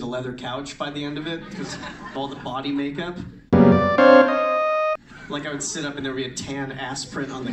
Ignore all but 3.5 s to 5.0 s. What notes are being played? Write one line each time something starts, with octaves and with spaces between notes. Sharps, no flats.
F#2 C#3 G3 A#3 B3
D5
C4 D4 C5 C#5 F5
D#5